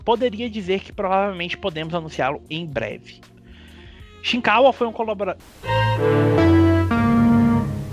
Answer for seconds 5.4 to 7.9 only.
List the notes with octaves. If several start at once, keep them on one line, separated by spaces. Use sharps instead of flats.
A1 C5 A#5
A2 D3 E3
F#2 E4
G1 C#2 G#2 A#3